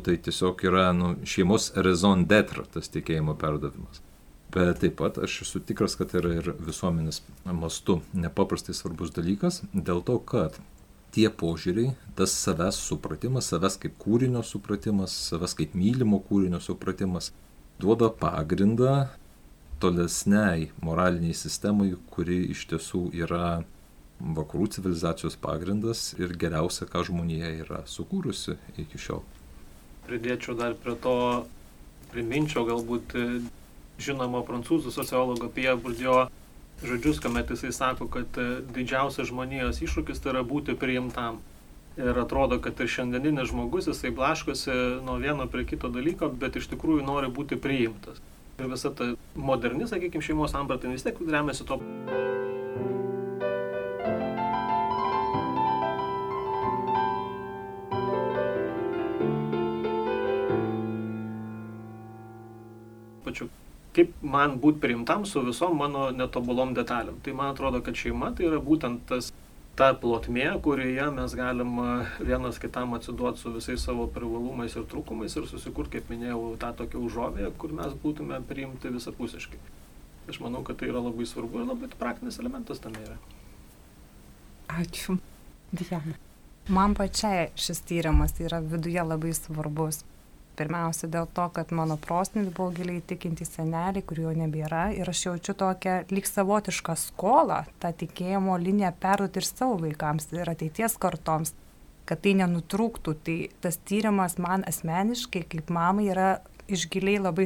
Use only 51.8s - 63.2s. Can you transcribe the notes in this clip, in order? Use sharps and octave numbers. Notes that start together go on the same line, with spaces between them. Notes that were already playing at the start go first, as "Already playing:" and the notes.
Already playing: C3 F3 A3 F4 A4
C5
G4 B4
B2
G3
B4 D5
B4 D5
F5
C3 F3 A3 C5 E5
E5 G5
F5 A5
G5 B5
F5 A5
B5
C6
G5 B5
A5 C6
C3 E3 G3 G5 B5
A5
G5 B5
E5 G5
G5 B5
C6
B5
A5
G5 B5
B2 G3 A5 C6
A5
G5 B5
B2 G3 G5 B5
D5
A4 C5
C5
B4 D5
E4 G4
G4
F4
F4
E4 G4
D3 A3 F4 A4
F4 A4
F4 A4
G4 B4
C5
G4 B4
A2 E3 A3 F4